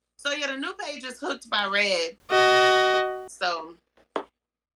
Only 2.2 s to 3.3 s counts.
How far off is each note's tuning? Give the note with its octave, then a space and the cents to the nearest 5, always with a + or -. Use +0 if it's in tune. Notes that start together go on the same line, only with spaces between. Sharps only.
F#4 +20 D#5 +0